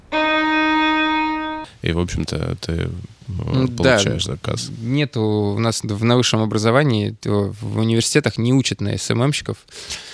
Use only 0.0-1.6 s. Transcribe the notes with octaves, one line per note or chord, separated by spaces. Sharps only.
D#4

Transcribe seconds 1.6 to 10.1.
и, в общем-то, ты э, получаешь да, заказ. Нету у нас в высшем образовании, в университетах не учат на СММщиков.